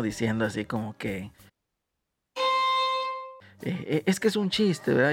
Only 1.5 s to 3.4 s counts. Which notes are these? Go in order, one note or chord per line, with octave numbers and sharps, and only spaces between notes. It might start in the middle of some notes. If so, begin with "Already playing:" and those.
C5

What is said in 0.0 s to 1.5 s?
Diciendo así como que...